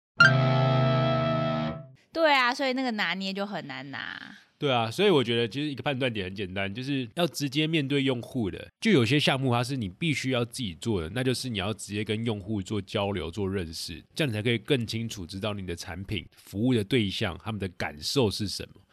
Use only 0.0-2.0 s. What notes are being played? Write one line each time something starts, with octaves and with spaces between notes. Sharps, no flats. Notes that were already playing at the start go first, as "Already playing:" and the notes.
D#2 C3 E5 F6 G6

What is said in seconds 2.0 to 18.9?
对啊，所以那个拿捏就很难拿。对啊，所以我觉得其实一个判断点很简单，就是要直接面对用户的。就有些项目它是你必须要自己做的，那就是你要直接跟用户做交流、做认识，这样你才可以更清楚知道你的产品服务的对象他们的感受是什么。